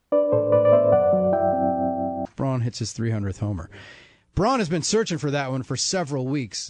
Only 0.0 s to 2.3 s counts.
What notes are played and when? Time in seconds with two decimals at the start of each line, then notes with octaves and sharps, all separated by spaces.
0.12 D4 B4 D5
0.32 A2 A4 C5
0.52 A2 B4 D5
0.65 D5
0.72 B3 C5 E5
0.92 F#2 D5 F#5
1.13 F#3
1.32 E4 E5 G5
1.53 C4